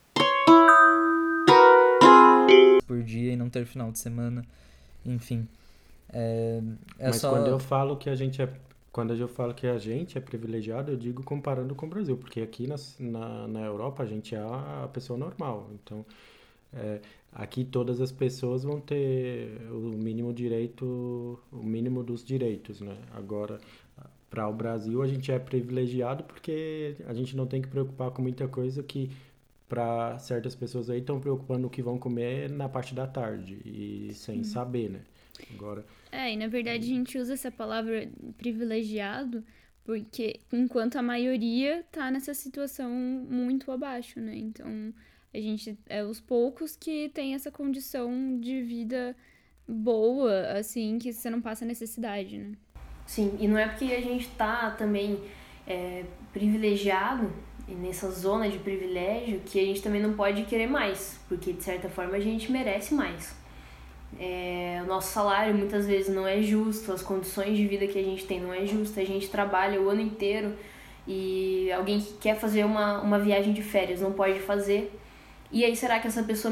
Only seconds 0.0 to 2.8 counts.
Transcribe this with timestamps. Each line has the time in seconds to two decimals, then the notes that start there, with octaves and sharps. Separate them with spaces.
0.16 C#5 C6
0.47 E4
0.68 D#6 G6
1.47 F#4 A#4 B4
2.01 C4 F4 G#4 B5
2.49 F#4 G4